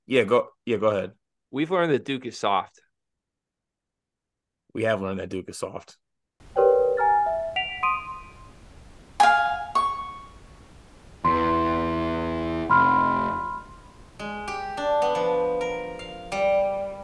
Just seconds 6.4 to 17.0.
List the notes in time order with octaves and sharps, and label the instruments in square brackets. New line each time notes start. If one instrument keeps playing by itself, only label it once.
[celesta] G4 A#4 B4 C#5 D5 G5
G#5 A#5 F6 A6
E5
F#5 B6 D7 F7
C6 D#6 D7 D#7
[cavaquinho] F5 G#5
C#6
[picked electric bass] E2 E3 [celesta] C6
[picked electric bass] F1 [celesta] B5 C6 F6
[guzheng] G#3
G4
D4
B3
F3
A#4
F5
G3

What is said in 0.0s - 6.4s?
Yeah, go yeah, go ahead. We've learned that Duke is soft we have learned that Duke is soft.